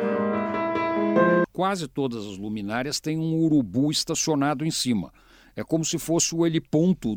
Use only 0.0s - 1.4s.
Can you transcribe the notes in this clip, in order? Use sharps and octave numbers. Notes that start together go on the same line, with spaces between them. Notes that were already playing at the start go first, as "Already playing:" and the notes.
Already playing: G#2 G3 A#3
G#2
E4
E4
E4
G#3
F3 C5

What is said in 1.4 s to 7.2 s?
quase todas as luminárias têm um urubu estacionado em cima. É como se fosse o heliponto